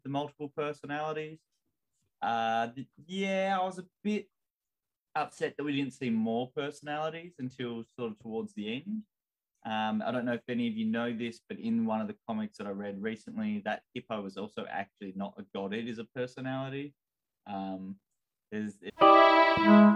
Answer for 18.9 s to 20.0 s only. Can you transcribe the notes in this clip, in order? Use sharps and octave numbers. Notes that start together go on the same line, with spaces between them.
E4 G4 D5 D#5
G#3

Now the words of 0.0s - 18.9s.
the multiple personalities. Uh, yeah, I was a bit upset that we didn't see more personalities until sort of towards the end. Um, I don't know if any of you know this, but in one of the comics that I read recently, that hippo was also actually not a god; it is a personality. Um, is